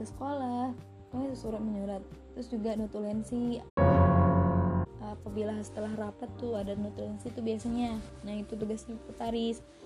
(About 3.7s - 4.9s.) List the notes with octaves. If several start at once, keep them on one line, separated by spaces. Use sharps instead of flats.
F#1 F2 C#3 C#5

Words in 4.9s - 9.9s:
apabila setelah rapat tuh ada notulensi itu biasanya. Nah itu tugas sekretaris.